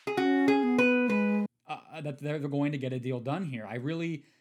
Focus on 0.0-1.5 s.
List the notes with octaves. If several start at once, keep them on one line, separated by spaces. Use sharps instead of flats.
G#4
C#4 F#4
G#4
B3
B4
G#3 B4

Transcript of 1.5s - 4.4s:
uh, that they're going to get a deal done here. I really